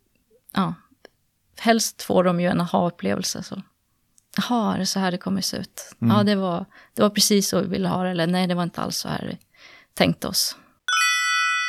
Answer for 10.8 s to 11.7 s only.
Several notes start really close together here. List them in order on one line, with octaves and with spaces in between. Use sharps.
F#6 E6 D#7 B6